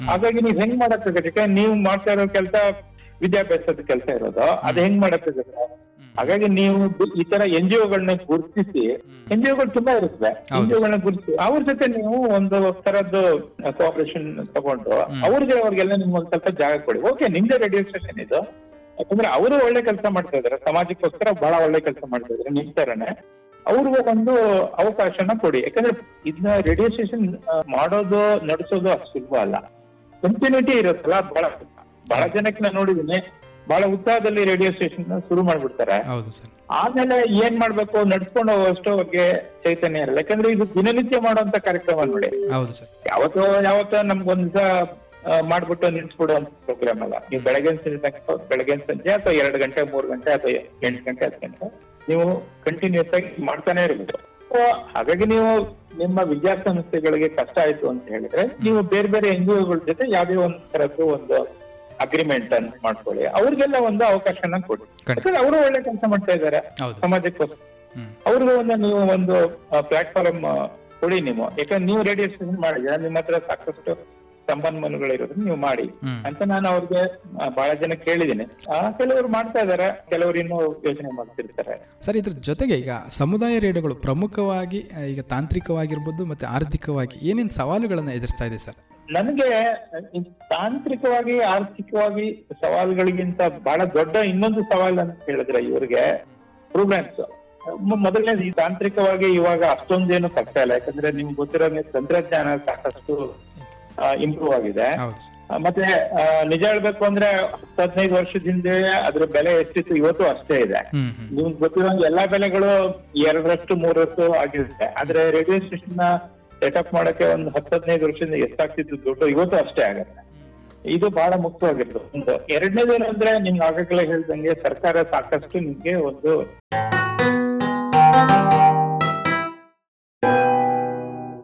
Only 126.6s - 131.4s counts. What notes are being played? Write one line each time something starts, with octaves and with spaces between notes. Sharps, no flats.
A2
F#4
B3
G#3
D#3
C4
G3
D#3
E5
E4
D#2 B2 B4 G5 G#5